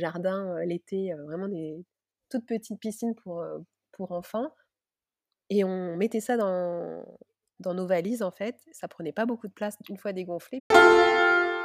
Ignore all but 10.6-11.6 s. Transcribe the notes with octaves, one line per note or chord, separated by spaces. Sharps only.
F4 G4 A4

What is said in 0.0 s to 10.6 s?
jardins euh, l'été, vraiment des toutes petites piscines pour, pour enfants. Et on mettait ça dans, dans nos valises, en fait. Ça prenait pas beaucoup de place une fois dégonflé.